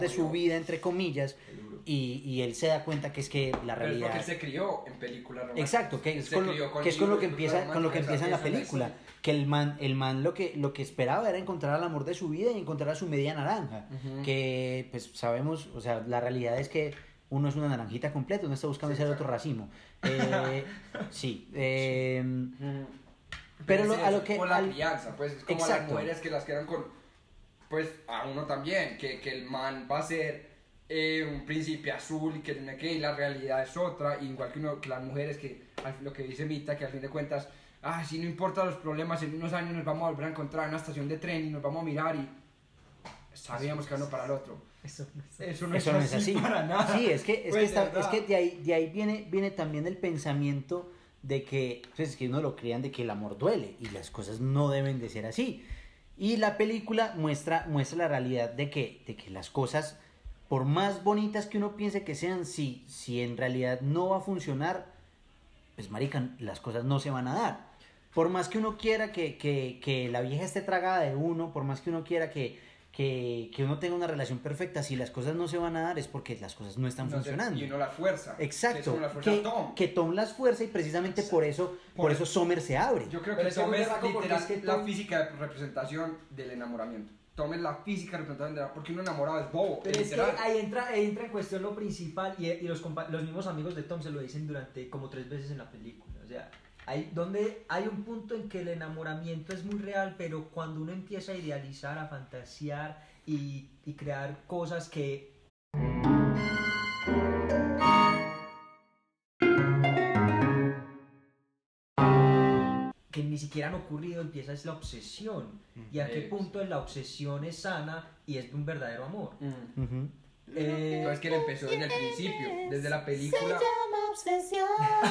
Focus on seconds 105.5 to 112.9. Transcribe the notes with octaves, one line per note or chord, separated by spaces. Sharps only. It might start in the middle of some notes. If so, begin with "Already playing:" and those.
A#1 B2 D3
A2 C#3 G#3 C4 D4 D#4
C6 F#6
E2 G3 A#3 B3
A#2 D4 C#5 D5 G6
B2 D#3 G#3 D#5 A#5 C#6 C#7
F4
C#3
F5
F#4
G#2
D#4
C#3
C2 C#3 C4 G4 D#5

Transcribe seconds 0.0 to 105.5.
de su vida entre comillas y, y él se da cuenta que es que la Pero es realidad porque él se crió en películas románticas. Exacto, que Él es con, lo, que es con lo que empieza, con lo que empieza en la película. Que el man, el man lo que, lo que esperaba era encontrar al amor de su vida y encontrar a su media naranja. Que pues sabemos, o sea, la realidad es que uno es una naranjita completa, uno está buscando ser otro racimo. Eh, sí. eh, pero lo- a lo que. Por la al- crianza, pues es como Exacto. las mujeres que las quedan con. Pues a uno también, que, que el man va a ser eh, un príncipe azul y que tiene que y la realidad es otra, igual que, uno, que las mujeres que lo que dice Mita, que al fin de cuentas, ah, si no importa los problemas, en unos años nos vamos a volver a encontrar en una estación de tren y nos vamos a mirar y sabíamos que uno para el otro. Eso no es- Eso no, Eso no es así. para nada. Sí, es que, es Pues, que, está- es que de ahí, de ahí viene, viene también el pensamiento de que, pues es que uno lo crean de que el amor duele y las cosas no deben de ser así. Y la película muestra, muestra la realidad de que, de que las cosas, por más bonitas que uno piense que sean, si, si en realidad no va a funcionar, pues marica, las cosas no se van a dar. Por más que uno quiera que, que, que la vieja esté tragada de uno, por más que uno quiera que, que, que uno tenga una relación perfecta, si las cosas no se van a dar es porque las cosas no están No funcionando. y uno la fuerza. que es Exacto. como la fuerza Que, Tom. que Tom las fuerza y precisamente por eso, por, Por- eso Sommer se abre. Yo creo Pero que es que Tom es literal es que la Tom- física de representación del enamoramiento. Tom es la física representación del porque uno enamorado es bobo, Pero es que literal. ahí entra, ahí entra en cuestión lo principal y, y los, los mismos amigos de Tom se lo dicen durante como tres veces en la película. O sea, hay, donde hay un punto en que el enamoramiento es muy real, pero cuando uno empieza a idealizar, a fantasear y, y crear cosas que,